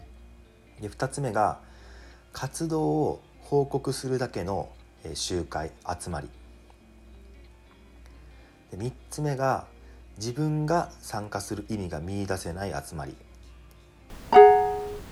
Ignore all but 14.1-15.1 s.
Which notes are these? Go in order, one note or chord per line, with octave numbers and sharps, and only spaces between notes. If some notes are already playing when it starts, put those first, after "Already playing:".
G#4 F#5 A#5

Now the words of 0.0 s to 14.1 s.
で2つ目が 活動を報告するだけの集会集まり。で3つ目が 自分が参加する意味が見いだせない集まり。